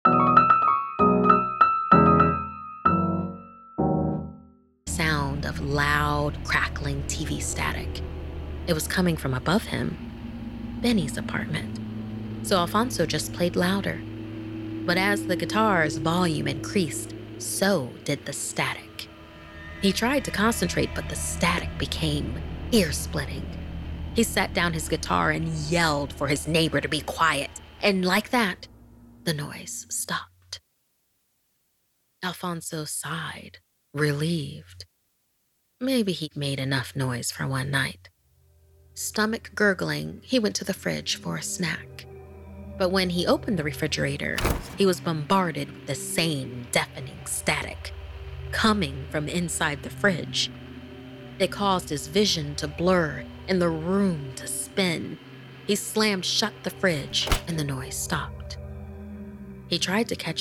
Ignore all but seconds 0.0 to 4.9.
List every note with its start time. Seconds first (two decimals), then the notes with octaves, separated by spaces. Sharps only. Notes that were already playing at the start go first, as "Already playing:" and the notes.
0.05 E2 B2 F#3 E6
0.12 D#6
0.20 C#6
0.27 D#6
0.37 E6
0.50 E6
0.62 D#6
0.68 C#6
0.99 B1 B2 G#3 D#6
1.24 D#6
1.29 E6
1.61 E6
1.92 E1 E2 C#3 G#3 E6
2.06 D#6
2.20 E6
2.85 F#1 F#2 E3 E6
3.78 E1 D#2 D#3 F#3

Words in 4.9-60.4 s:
sound of loud, crackling TV static. It was coming from above him, Benny's apartment. So Alfonso just played louder. But as the guitar's volume increased, so did the static. He tried to concentrate, but the static became ear splitting. He set down his guitar and yelled for his neighbor to be quiet, and like that, the noise stopped. Alfonso sighed, relieved. Maybe he'd made enough noise for one night. Stomach gurgling, he went to the fridge for a snack. But when he opened the refrigerator, he was bombarded with the same deafening static coming from inside the fridge. It caused his vision to blur and the room to spin. He slammed shut the fridge and the noise stopped. He tried to catch